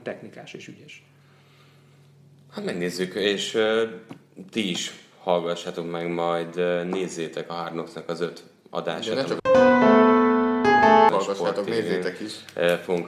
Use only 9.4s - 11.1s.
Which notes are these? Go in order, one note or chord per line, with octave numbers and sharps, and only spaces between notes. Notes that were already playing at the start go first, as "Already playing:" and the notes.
C5
B3 B4
A3 A4
G#4
A3 A4